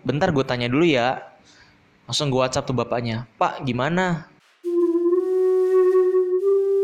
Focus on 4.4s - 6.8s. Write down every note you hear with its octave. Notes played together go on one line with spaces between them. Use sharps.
F4
E4
F4
F#4
G4